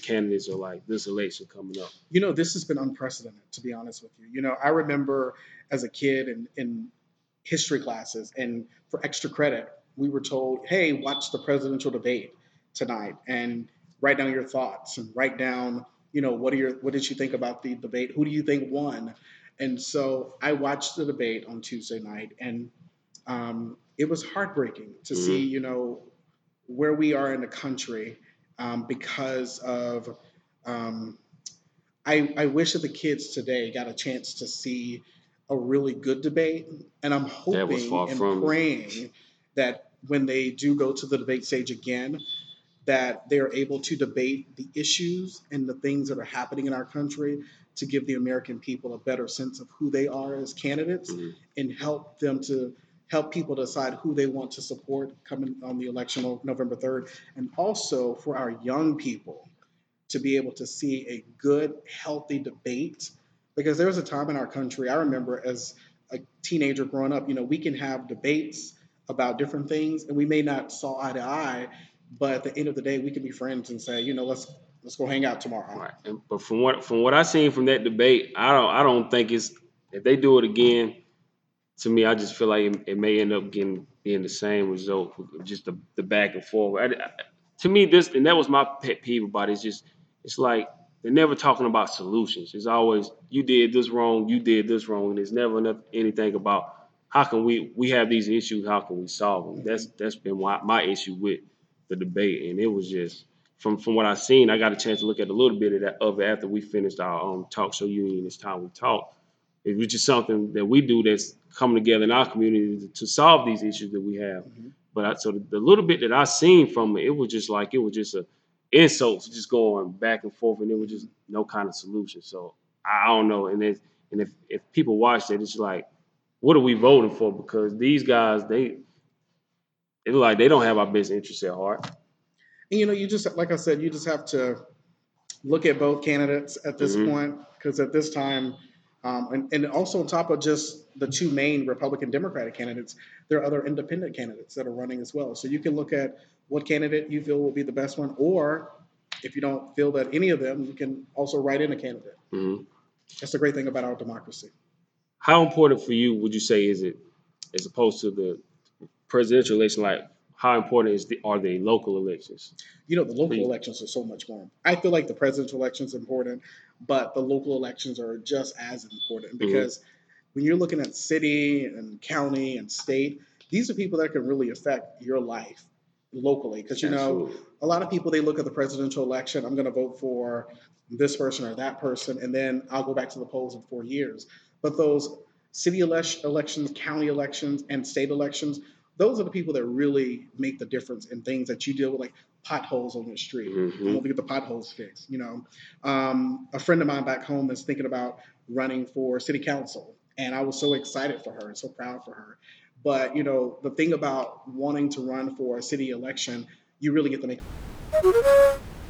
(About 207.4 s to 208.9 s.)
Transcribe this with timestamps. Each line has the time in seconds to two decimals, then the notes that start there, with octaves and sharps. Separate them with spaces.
207.93 D#5
208.03 F#4
208.13 A#4
208.23 C#5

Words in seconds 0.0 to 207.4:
candidates or like this election coming up? You know, this has been unprecedented, to be honest with you. You know, I remember as a kid in, in history classes, and for extra credit, we were told, hey, watch the presidential debate tonight and write down your thoughts and write down, you know, what are your what did you think about the debate? Who do you think won? And so I watched the debate on Tuesday night, and um, it was heartbreaking to see, you know, where we are in the country um, because of. Um, I, I wish that the kids today got a chance to see a really good debate, and I'm hoping and from praying that when they do go to the debate stage again, that they're able to debate the issues and the things that are happening in our country to give the American people a better sense of who they are as candidates Mhm. and help them to help people decide who they want to support coming on the election on November 3rd. And also for our young people to be able to see a good, healthy debate. Because there was a time in our country, I remember as a teenager growing up, you know, we can have debates about different things and we may not saw eye to eye, but at the end of the day, we can be friends and say, you know, let's let's go hang out tomorrow. Right. And, but from what from what I seen from that debate, I don't I don't think it's if they do it again. To me, I just feel like it, it may end up getting being the same result, just the, the back and forth. I, I- to me, this and that was my pet peeve about it. It's just it's like they're never talking about solutions. It's always you did this wrong, you did this wrong, and there's never enough, anything about how can we we have these issues, how can we solve them. That's that's been my, my issue with the debate, and it was just from from what I've seen, I got a chance to look at a little bit of that of it after we finished our um, talk show union. It's time we talk. It was just something that we do that's coming together in our community to, to solve these issues that we have. Mhm. But I, so the, the little bit that I seen from it, it was just like it was just a insults just going back and forth, and it was just no kind of solution. So I, I don't know. And if and if if people watch it, it's like, what are we voting for? Because these guys, they it's like they don't have our best interests at heart. And you know, you just like I said, you just have to look at both candidates at this Mhm. point because at this time, um, and, and also on top of just the two main Republican Democratic candidates, there are other independent candidates that are running as well. So you can look at what candidate you feel will be the best one, or if you don't feel that any of them, you can also write in a candidate. Mhm. That's the great thing about our democracy. how important for you would you say is it as opposed to the presidential election? Like, how important is the are the local elections? You know, the local elections are so much more. I feel like the presidential election is important, but the local elections are just as important Mhm. because when you're looking at city and county and state, these are people that can really affect your life locally. Because you know, a lot of people they look at the presidential election. I'm going to vote for this person or that person, and then I'll go back to the polls in four years. But those city elec- elections, county elections, and state elections, those are the people that really make the difference in things that you deal with, like potholes on the street. Mhm. I'm gonna get the potholes fixed. You know, um, a friend of mine back home is thinking about running for city council, and I was so excited for her and so proud for her. But you know, the thing about wanting to run for a city election, you really get to make